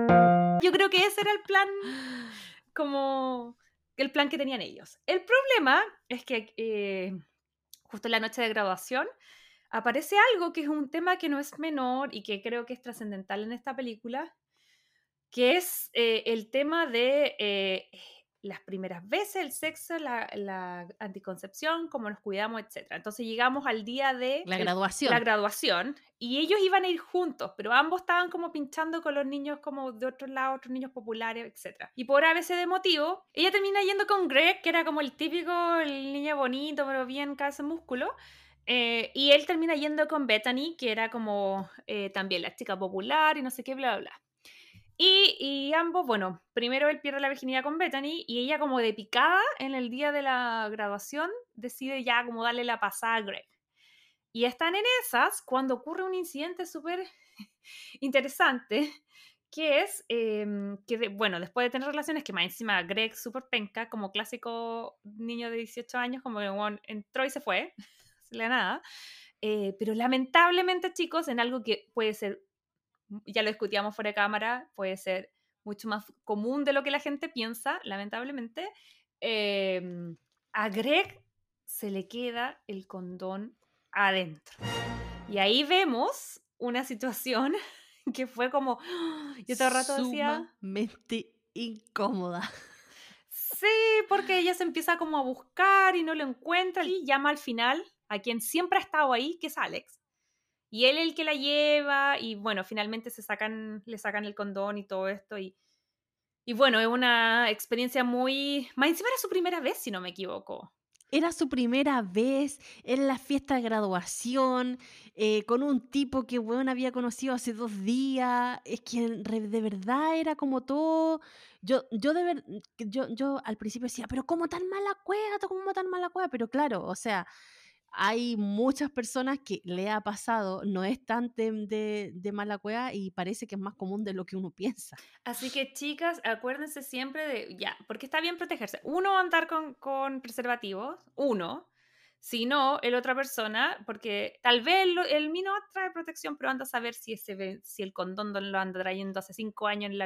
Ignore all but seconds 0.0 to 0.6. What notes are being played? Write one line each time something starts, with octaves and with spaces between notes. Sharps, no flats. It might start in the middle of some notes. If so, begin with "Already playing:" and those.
Already playing: A#3
F3 F5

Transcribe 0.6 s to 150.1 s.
Yo creo que ese era el plan, como el plan que tenían ellos. El problema es que eh, justo en la noche de graduación aparece algo que es un tema que no es menor y que creo que es trascendental en esta película, que es eh, el tema de eh, las primeras veces, el sexo, la, anticoncepción, cómo nos cuidamos, etc. Entonces llegamos al día de la graduación. la graduación y ellos iban a ir juntos, pero ambos estaban como pinchando con los niños como de otro lado, otros niños populares, etc. Y por a veces de motivo, ella termina yendo con Greg, que era como el típico, el niño bonito, pero bien cabeza músculo. Eh, y él termina yendo con Bethany, que era como eh, también la chica popular y no sé qué, bla, bla, bla. Y, ambos, bueno, primero él pierde la virginidad con Bethany y ella como de picada en el día de la graduación decide ya como darle la pasada a Greg. Y están en esas cuando ocurre un incidente súper interesante que es em, que, bueno, después de tener relaciones, que más encima Greg súper penca, como clásico niño de 18 años, como que entró y se fue, se le nada. Eh, pero lamentablemente, chicos, en algo que puede ser ya lo discutíamos fuera de cámara, puede ser mucho más común de lo que la gente piensa, lamentablemente. Em, a Greg se le queda el condón adentro. Y ahí vemos una situación que fue como, yo todo el rato decía... Sumamente incómoda. Sí, porque ella se empieza como a buscar y no lo encuentra y llama al final a quien siempre ha estado ahí, que es Alex. Y él el que la lleva y bueno, finalmente se sacan, le sacan el condón y todo esto y, y bueno, es una experiencia muy... Más encima era su primera vez, si no me equivoco. Era su primera vez en la fiesta de graduación, eh, con un tipo que, bueno, había conocido hace dos días. Es que de verdad era como todo. Yo, yo, de ver, yo, yo al principio decía, pero ¿cómo tan mala cueva? ¿Cómo tan mala cueva? Pero claro, o sea, hay muchas personas que le ha pasado, no es tan de, de, mala cueva y parece que es más común de lo que uno piensa. Así que chicas, acuérdense siempre de, ya, porque está bien protegerse. Uno, andar con, con preservativos, uno, si no, el otra persona, porque tal vez el, el mino trae protección, pero anda a saber si, ese, si el condón lo anda trayendo hace cinco años en la